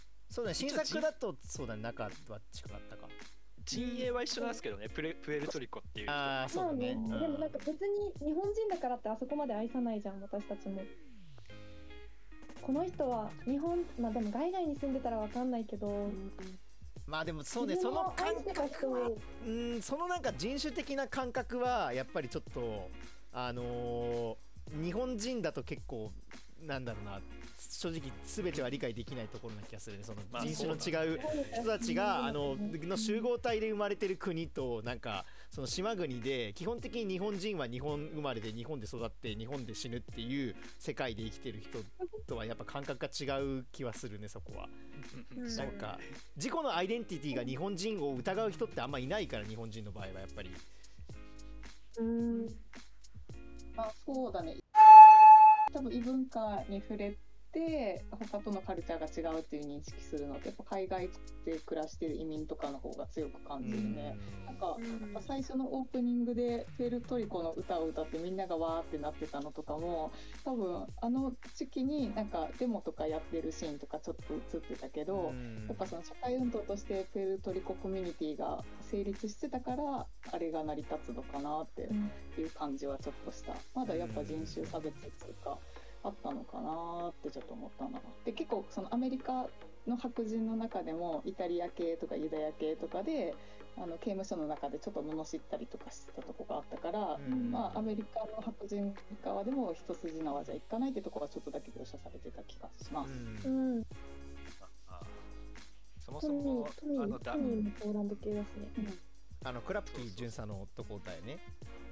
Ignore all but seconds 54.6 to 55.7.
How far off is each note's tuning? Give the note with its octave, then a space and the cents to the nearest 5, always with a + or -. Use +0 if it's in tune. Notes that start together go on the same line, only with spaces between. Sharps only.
A5 -35